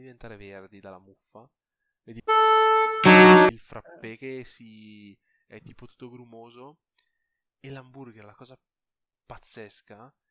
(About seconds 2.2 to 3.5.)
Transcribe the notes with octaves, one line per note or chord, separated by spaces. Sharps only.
A4
F#3 D4 D#4 C#5